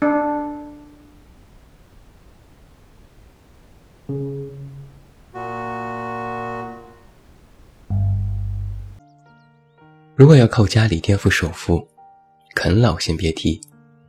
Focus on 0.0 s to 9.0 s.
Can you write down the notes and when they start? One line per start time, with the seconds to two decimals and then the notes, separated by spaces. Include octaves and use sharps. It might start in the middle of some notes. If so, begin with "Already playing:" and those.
0.02 D4
4.09 C#3
5.34 A#2 F#4
7.90 G1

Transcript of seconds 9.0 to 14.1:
如果要靠家里垫付首付，啃老先别提，